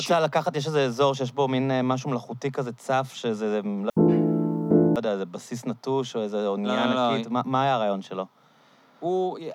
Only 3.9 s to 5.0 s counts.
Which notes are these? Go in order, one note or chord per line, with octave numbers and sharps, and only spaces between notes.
E3 A3 D4 F4 A4
E3 A3 D4 F4 A4